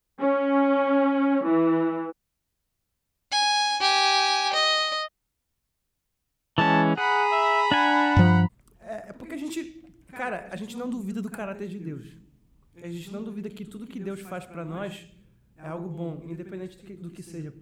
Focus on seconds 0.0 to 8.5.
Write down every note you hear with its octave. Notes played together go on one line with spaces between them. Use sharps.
C#4
E3
G#5
G4 G#5
D#5
E3 G#3 C#4 A5
G#4 F#5 A#5 B5
E5
D4 F#5 G#5
G2 F3